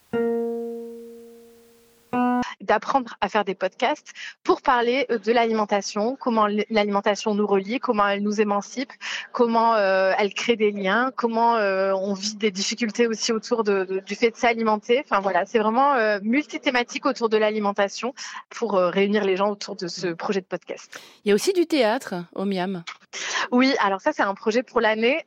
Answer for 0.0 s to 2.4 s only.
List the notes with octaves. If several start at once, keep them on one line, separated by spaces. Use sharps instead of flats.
A#3
B3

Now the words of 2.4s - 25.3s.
d'apprendre à faire des podcasts pour parler euh, de l'alimentation, comment l'alimentation nous relie, comment elle nous émancipe, comment euh, elle crée des liens, comment on vit des difficultés aussi autour du fait de s'alimenter. Enfin voilà, c'est vraiment multithématique autour de l'alimentation pour réunir les gens autour de ce projet de podcast. Il y a aussi du théâtre au Miam. Oui, alors ça c'est un projet pour l'année.